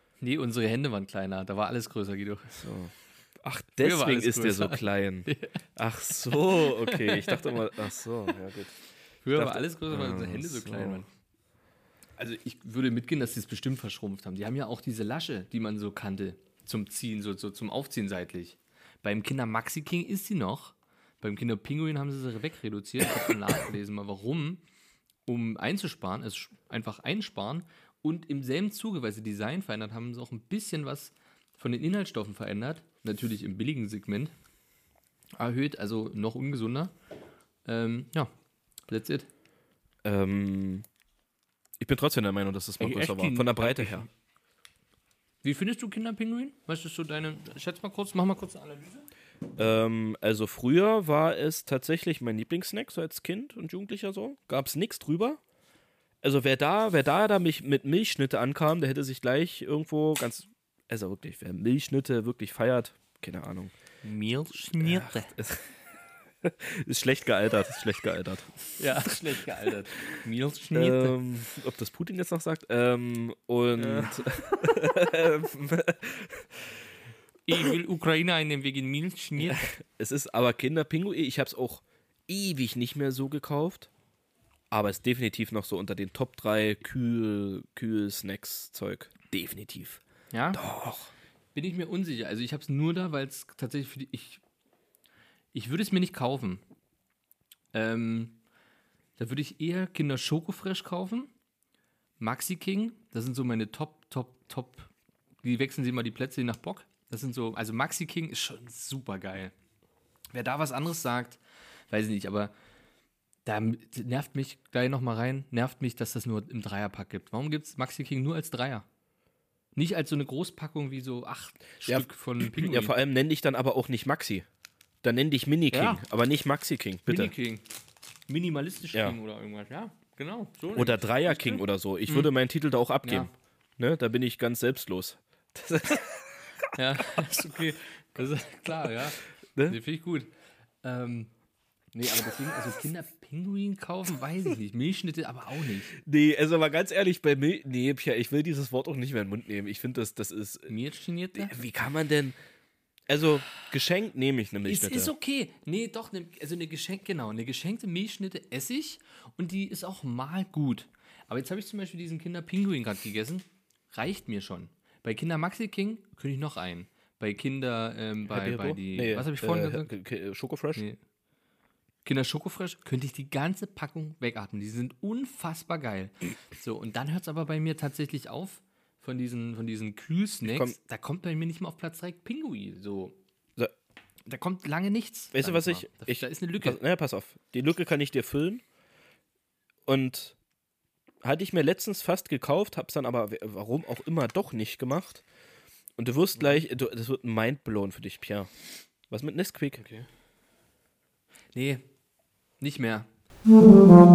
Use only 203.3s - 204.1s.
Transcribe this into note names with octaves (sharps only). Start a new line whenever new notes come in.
A3
F3
G3
F3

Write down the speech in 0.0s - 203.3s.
Nee, unsere Hände waren kleiner. Da war alles größer, Guido. Ach, war deswegen ist der so klein. Ach so, okay. Ich dachte mal, ach so, ja gut. Früher dachte- war alles größer, weil unsere Ah, Hände so so. klein waren. Also ich würde mitgehen, dass sie es bestimmt verschrumpft haben. Die haben ja auch diese Lasche, die man so kannte, zum Ziehen, so, so zum Aufziehen seitlich. Beim Kinder Maxi King ist sie noch. Beim Kinder Pinguin haben sie sie wegreduziert. Ich habe nachgelesen, mal warum. Um einzusparen, also einfach einsparen. Und im selben Zuge, weil sie Design verändert haben, sie auch ein bisschen was von den Inhaltsstoffen verändert. Natürlich im billigen Segment. Erhöht, also noch ungesunder. Ähm, ja, that's it. Ähm, ich bin trotzdem der Meinung, dass es mal größer war. Von der Breite her. Wie findest du Kinderpinguin? Was ist so deine. Schätz mal kurz, mach mal kurz eine Analyse. Ähm, also früher war es tatsächlich mein Lieblingssnack, so als Kind und Jugendlicher so. Gab es nichts drüber. Also wer da, wer da, da mich mit Milchschnitte ankam, der hätte sich gleich irgendwo ganz, also wirklich, wer Milchschnitte wirklich feiert, keine Ahnung. Milchschnitte. Ist schlecht gealtert, ist schlecht gealtert. Ja, schlecht gealtert. Milchschnitte. Ähm, ob das Putin jetzt noch sagt. Ähm, und ich will Ukraine einnehmen wegen Milchschnitte. es ist aber Kinderpinguin. Ich habe es auch ewig nicht mehr so gekauft. Aber es ist definitiv noch so unter den Top 3 Kühl, Kühl-Snacks-Zeug. Definitiv. Ja? Doch. Bin ich mir unsicher. Also ich habe es nur da, weil es tatsächlich für die. Ich, ich würde es mir nicht kaufen. Ähm, da würde ich eher Kinder Schokofresh kaufen. Maxi King, das sind so meine Top, Top, Top. Die wechseln sie mal die Plätze je nach Bock. Das sind so, also Maxi King ist schon super geil. Wer da was anderes sagt, weiß ich nicht, aber da nervt mich gleich nochmal rein, nervt mich, dass das nur im Dreierpack gibt. Warum gibt es Maxi King nur als Dreier? Nicht als so eine Großpackung wie so acht Ja, Stück von Pinguin. Ja, vor allem nenne ich dann aber auch nicht Maxi. Dann nenne dich Mini King, Ja. aber nicht Maxi King, bitte. Mini King. Minimalistisch Ja. King oder irgendwas. Ja, genau. So Oder. Dreier King oder so. Ich würde meinen Titel da auch abgeben. Ne, da bin ich ganz selbstlos. Ja, ist okay. Das ist klar, ja. Ne? Finde ich gut. Ähm, nee, aber deswegen, also Kinderpinguin kaufen, weiß ich nicht. Milchschnitte aber auch nicht. Nee, also mal ganz ehrlich, bei Mil Nee, Pia, ich will dieses Wort auch nicht mehr in den Mund nehmen. Ich finde, das, das ist. Milchschnitte? Wie kann man denn. Also, geschenkt nehme ich eine Ist, Milchschnitte. ist okay. Nee, doch, ne, also eine Geschenk, genau, eine geschenkte Milchschnitte esse ich und die ist auch mal gut. Aber jetzt habe ich zum Beispiel diesen Kinderpinguin gerade gegessen. Reicht mir schon. Bei Kinder Maxi King könnte ich noch einen. Bei Kinder, ähm, bei, bei die, Nee, was habe ich vorhin äh, gesagt? Schokofresh? Nee. Kinder Schokofresh könnte ich die ganze Packung wegatmen. Die sind unfassbar geil. So, und dann hört es aber bei mir tatsächlich auf von diesen, von diesen Kühlsnacks. Komm. Da kommt bei mir nicht mal auf Platz 3 Pinguin. So, So, da kommt lange nichts. weißt du, was mal. ich. Da, ich da ist eine Lücke. Pass, naja, pass auf. Die Lücke kann ich dir füllen. Und hatte ich mir letztens fast gekauft, hab's dann aber, warum auch immer, doch nicht gemacht. Und du wirst gleich, du, das wird ein Mindblown für dich, Pierre. Was mit Nesquik? Okay. Nee, nicht mehr.